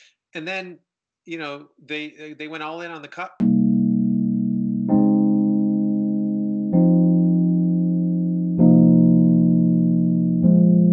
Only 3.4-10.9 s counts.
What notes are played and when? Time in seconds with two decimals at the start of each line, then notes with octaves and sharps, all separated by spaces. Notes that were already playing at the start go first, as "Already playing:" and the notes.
Already playing: C3 G3 A#3 D#4
4.89 C#3 G#3 C4 D#4
6.73 F3 C4 D#4
8.58 C3 F3 A#3 D#4
10.43 A#2 F3 G#3